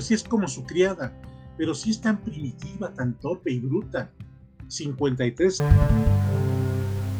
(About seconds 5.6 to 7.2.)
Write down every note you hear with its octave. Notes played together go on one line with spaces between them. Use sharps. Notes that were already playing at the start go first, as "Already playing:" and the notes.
Already playing: D3
G2
B2
A2
G2
C3